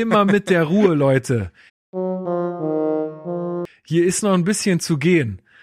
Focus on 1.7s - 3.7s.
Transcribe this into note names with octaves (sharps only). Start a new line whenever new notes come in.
F#3
F3
D#3
F3